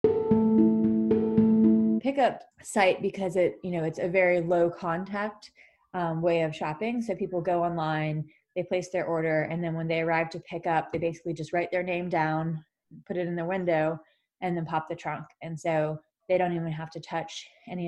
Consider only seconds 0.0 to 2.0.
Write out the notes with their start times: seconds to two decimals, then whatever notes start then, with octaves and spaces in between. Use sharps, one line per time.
0.04 A4
0.31 A3
0.58 E4
0.84 A3
1.11 A4
1.38 A3
1.64 E4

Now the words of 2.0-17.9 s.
pickup site because it you know it's a very low contact um, way of shopping. So people go online, they place their order, and then when they arrive to pick up, they basically just write their name down, put it in the window, and then pop the trunk. And so they don't even have to touch any